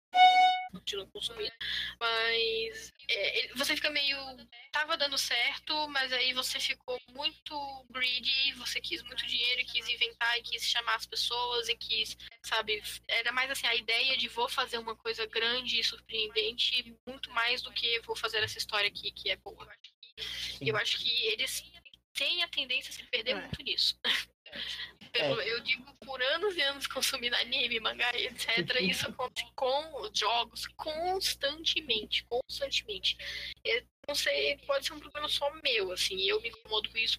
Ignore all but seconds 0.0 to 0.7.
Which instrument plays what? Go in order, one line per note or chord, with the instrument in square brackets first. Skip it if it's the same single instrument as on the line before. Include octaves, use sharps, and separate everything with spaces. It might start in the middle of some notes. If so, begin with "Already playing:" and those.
[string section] F#5